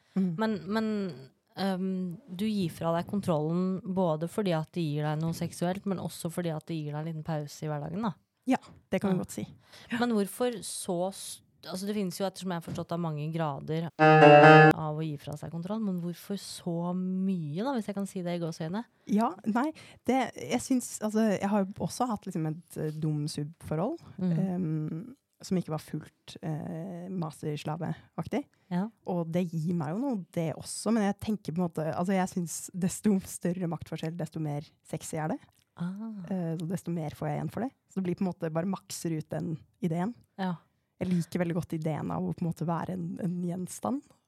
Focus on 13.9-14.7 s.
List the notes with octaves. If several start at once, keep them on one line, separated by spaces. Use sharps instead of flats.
D#3
D3
D#3